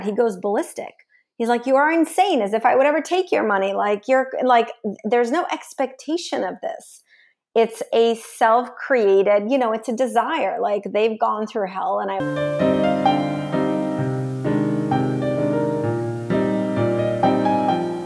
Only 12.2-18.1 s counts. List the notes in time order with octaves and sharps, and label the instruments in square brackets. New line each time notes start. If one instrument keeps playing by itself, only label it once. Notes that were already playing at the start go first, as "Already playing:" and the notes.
Already playing: [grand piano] D3 C5
D5
G3 C4 D#4 D#5
D#5
F5
D3 G5
G3 C4 D#4
C3
D#3 G#3 D4
C3 G5
D5
D#3 G#3 D4
A#4
A#2
G3 C4 D#4
A#2 D5
D#5
G3 C4 D#4 G5
G#5
F3 G5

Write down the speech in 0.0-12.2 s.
He goes ballistic. He's like, "You are insane," as if I would ever take your money. Like you're like, there's no expectation of this it's a self-created you know it's a desire like they've gone through hell and i